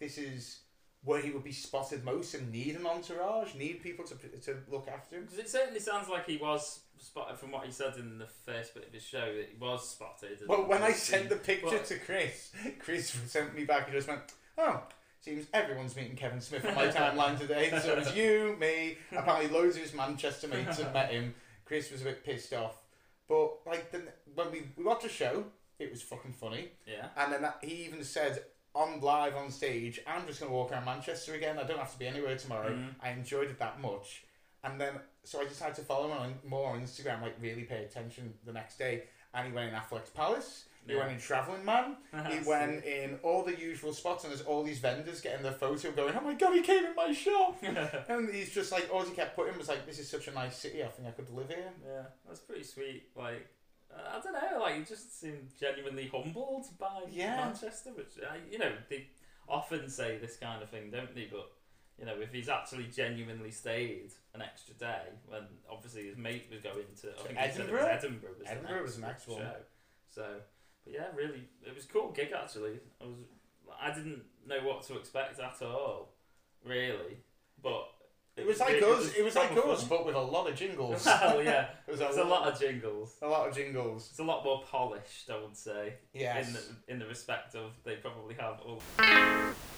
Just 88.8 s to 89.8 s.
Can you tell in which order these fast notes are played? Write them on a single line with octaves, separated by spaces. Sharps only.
A3 A4 G#4 D#4 C4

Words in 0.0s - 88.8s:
this is." Where he would be spotted most and need an entourage, need people to to look after him. Because it certainly sounds like he was spotted from what he said in the first bit of his show that he was spotted. Well, when I sent the picture But- to Chris, Chris sent me back and just went, "Oh, seems everyone's meeting Kevin Smith on my timeline today. So it's you, me. Apparently, loads of his Manchester mates have met him. Chris was a bit pissed off, but like then when we we watched a show, it was fucking funny. yeah. And then that, he even said on live on stage, "I'm just going to walk around Manchester again. I don't have to be anywhere tomorrow. Mhm. I enjoyed it that much." And then, so I decided to follow him on more on Instagram, like really pay attention the next day. And he went in Affleck's Palace. He went in Travelling Man. He went in all the usual spots, and there's all these vendors getting their photo, going, "Oh my god, he came in my shop!" and he's just like, all he kept putting was like, "This is such a nice city. I think I could live here." Yeah, that's pretty sweet. Like, I don't know, like, he just seemed genuinely humbled by Yeah. Manchester, which, you know, they often say this kind of thing, don't they? But, you know, if he's actually genuinely stayed an extra day, when obviously his mate was going to, I think he said it was Edinburgh? Edinburgh was Edinburgh the was the next next one. show. So, but yeah, really, it was a cool gig actually. I was, I didn't know what to expect at all, really, but. It was like us. It was like us, but with a lot of jingles. well, yeah, It was there's a lot of jingles. a lot of jingles. It's a lot more polished, I would say, Yes. in the in the respect of they probably have all